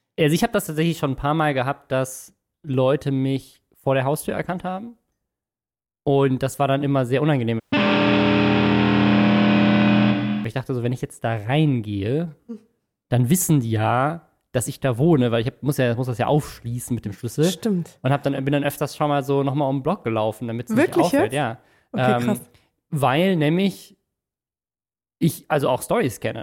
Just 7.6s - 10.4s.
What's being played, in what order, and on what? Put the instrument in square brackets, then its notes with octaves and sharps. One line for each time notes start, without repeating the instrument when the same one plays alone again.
[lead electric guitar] G#3 D4